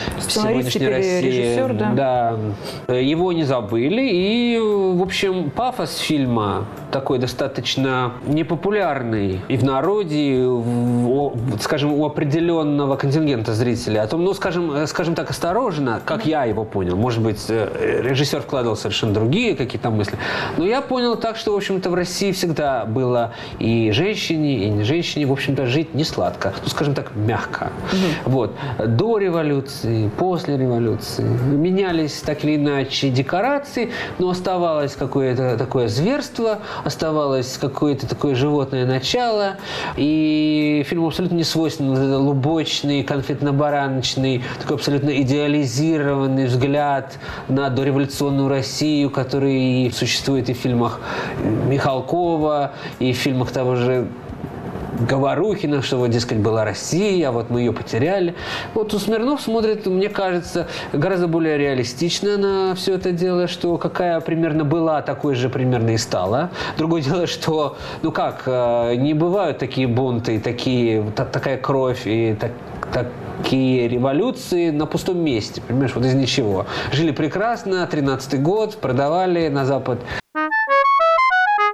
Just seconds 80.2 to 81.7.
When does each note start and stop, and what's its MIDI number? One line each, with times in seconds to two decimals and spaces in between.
80.36 80.46 63
80.51 80.63 81
80.69 80.80 73
80.84 80.97 85
81.00 81.17 76
81.18 81.28 84
81.31 81.44 78
81.47 81.55 80
81.58 81.68 68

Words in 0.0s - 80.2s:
в сегодняшней России. Режиссер, да. да. Его не забыли. И, в общем, пафос фильма такой достаточно непопулярный и в народе, и в, скажем, у определенного контингента зрителей. О том, ну, скажем, скажем так, осторожно, как я его понял. Может быть, э, режиссер вкладывал совершенно другие какие-то мысли. Но я понял так, что, в общем-то, в России всегда было и женщине, и не женщине, в общем-то, жить не сладко. Ну, скажем так, мягко. Угу. Вот. До революции, после революции менялись так или иначе декорации, но оставалось какое-то такое зверство, оставалось какое-то такое животное начало. И фильм абсолютно не свойственен лубочный, конфетно-бараночный, такой абсолютно идеализированный взгляд на дореволюционную Россию, который существует и в фильмах Михалкова, и в фильмах того же Говорухина, что вот, дескать, была Россия, а вот мы ее потеряли. Вот у Смирнов смотрит, мне кажется, гораздо более реалистично на все это дело, что какая примерно была, такой же примерно и стала. Другое дело, что, ну как, э, не бывают такие бунты, такие, такая кровь и так, так, такие революции на пустом месте, понимаешь, вот из ничего. Жили прекрасно, 13-й год, продавали на Запад